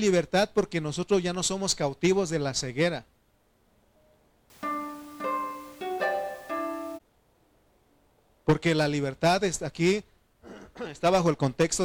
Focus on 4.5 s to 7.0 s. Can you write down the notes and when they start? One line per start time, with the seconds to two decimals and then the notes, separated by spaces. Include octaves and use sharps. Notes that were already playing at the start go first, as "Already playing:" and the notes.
4.63 D4
5.20 D4 C5
5.81 F#4
6.00 C5 D5 D#5 G5
6.49 D4 E4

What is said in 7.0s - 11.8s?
Porque la libertad está aquí está bajo el contexto